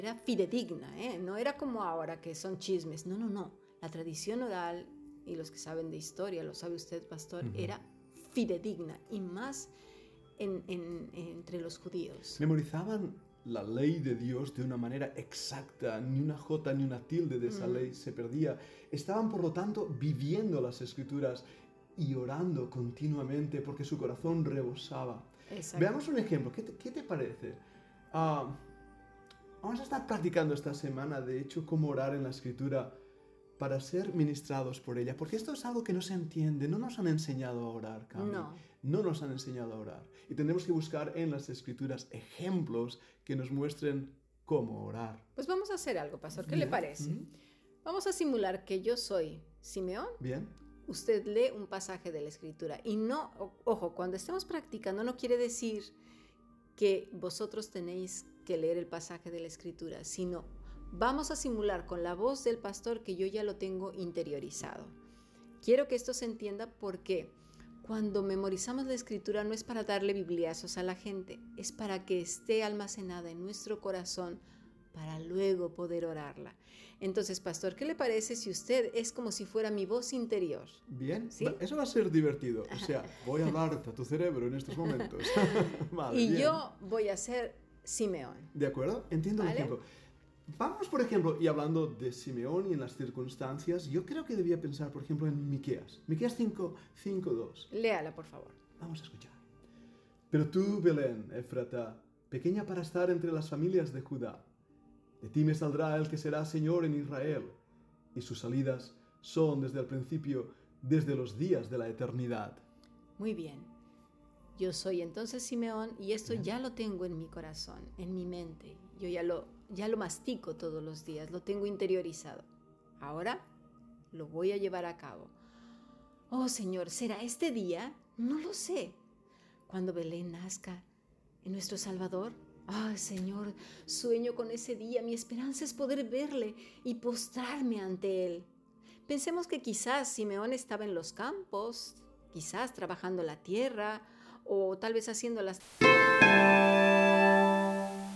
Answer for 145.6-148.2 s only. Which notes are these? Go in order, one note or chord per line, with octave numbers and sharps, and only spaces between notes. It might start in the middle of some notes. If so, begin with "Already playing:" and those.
A4 C5
G3 E4 G#5 A5